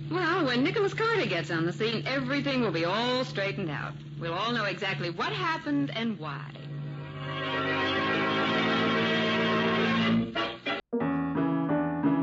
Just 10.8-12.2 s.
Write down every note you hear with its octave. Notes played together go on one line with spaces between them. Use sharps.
A#3
E2 C#4
C#3 E3
E2 D4
C#3 E3